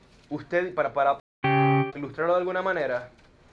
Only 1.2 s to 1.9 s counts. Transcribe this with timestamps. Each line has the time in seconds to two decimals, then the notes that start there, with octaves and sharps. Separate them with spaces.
1.44 C#3 G4